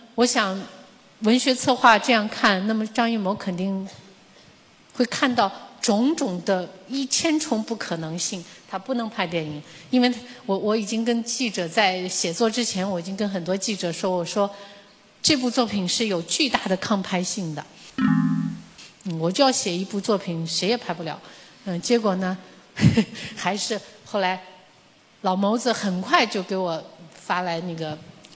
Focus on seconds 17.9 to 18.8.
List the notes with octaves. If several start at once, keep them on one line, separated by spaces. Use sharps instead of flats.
E3 G#3 B3 C4